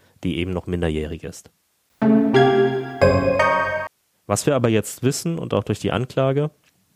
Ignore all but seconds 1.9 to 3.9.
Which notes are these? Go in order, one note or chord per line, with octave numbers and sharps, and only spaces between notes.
C#3 A3
C3 G4 F5 G#6
G1 F#2 C#3 C5 C#5 D#7
D#5 A#5 C#6 G6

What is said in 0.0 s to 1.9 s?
die eben noch minderjährig ist.